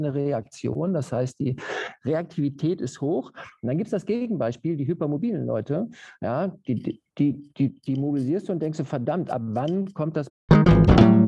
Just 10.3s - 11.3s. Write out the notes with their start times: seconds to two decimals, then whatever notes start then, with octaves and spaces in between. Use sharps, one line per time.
10.51 D#3 F#3 G#3
10.66 G#1 E3 F3
10.87 D#1 A1 D2 F#3
11.01 A2 F#3 G3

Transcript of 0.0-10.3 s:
eine Reaktion. Das heißt, die Reaktivität ist hoch. Und dann gibt es das Gegenbeispiel, die hypermobilen Leute, ja, die, die, die, die mobilisierst du und denkst du, verdammt, ab wann kommt das